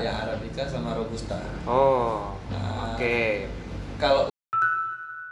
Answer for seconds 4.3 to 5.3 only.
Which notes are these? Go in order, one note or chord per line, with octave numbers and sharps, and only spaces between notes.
E6
F#6